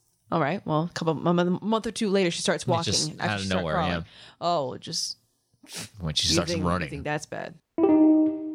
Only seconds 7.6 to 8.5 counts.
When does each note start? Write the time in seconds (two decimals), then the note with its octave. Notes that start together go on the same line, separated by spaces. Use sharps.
7.78 E4
7.83 G4
7.89 D#4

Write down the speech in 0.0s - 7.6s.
All right, well, a couple a month, month or two later, she starts walking. just after out of nowhere, yeah. Oh, just When she you starts think, you think that's bad?